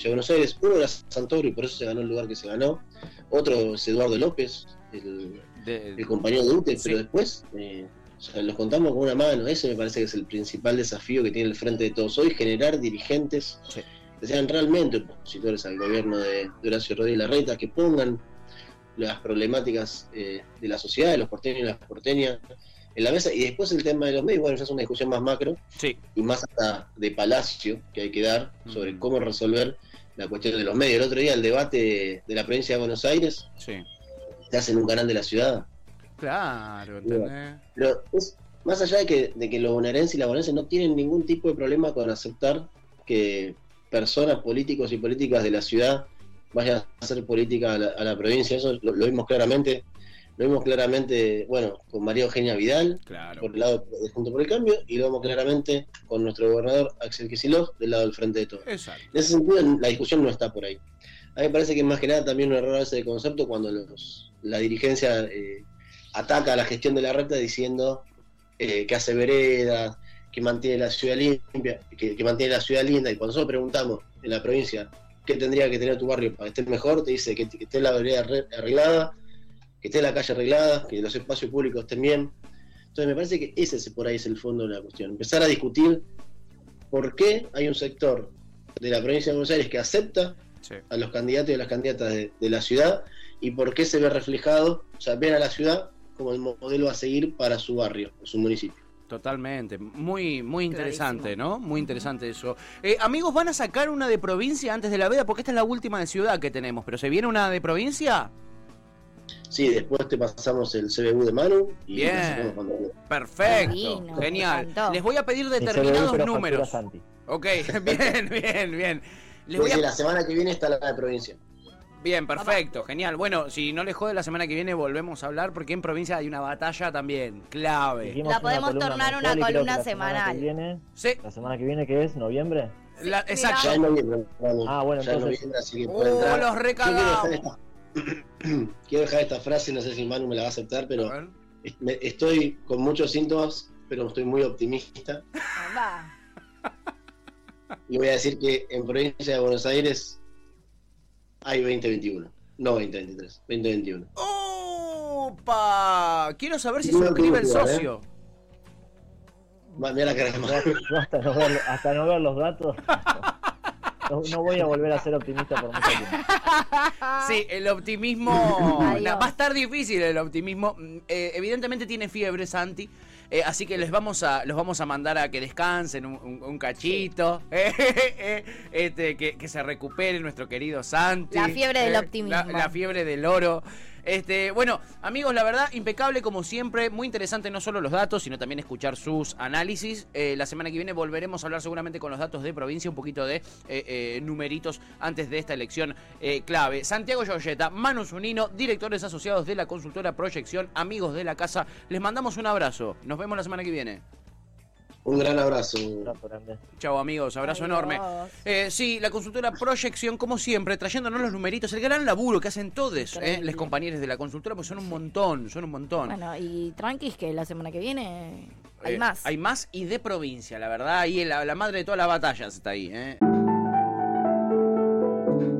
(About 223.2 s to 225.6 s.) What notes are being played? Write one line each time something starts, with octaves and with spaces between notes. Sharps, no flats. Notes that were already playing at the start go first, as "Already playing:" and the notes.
A2 E3 G3 F#5
A5
F#5
G5
F#5
F#5
E5
A4
A4
B4
D3 A3 C#4 B4